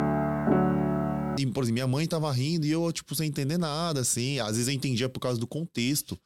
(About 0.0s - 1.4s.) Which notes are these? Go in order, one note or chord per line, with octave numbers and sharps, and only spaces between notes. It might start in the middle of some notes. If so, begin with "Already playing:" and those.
Already playing: D2 D3 F#3
D2 D3 F#3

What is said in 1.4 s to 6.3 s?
E, por exemplo, minha mãe tava rindo e eu, tipo, sem entender nada, assim. Às vezes eu entendia por causa do contexto.